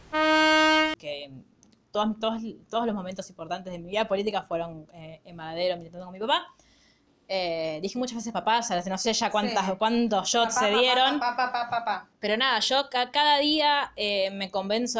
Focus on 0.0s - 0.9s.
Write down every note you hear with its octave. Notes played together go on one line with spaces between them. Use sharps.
D#4